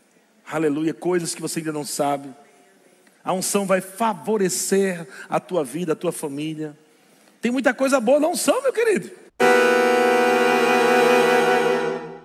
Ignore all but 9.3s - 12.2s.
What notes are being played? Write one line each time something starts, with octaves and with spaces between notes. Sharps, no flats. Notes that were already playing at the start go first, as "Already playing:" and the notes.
E3 A#3 B3 F#4 G4 A#4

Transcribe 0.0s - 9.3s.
aleluia, coisas que você ainda não sabe. A unção vai favorecer a tua vida, a tua família. Tem muita coisa boa na unção, meu querido.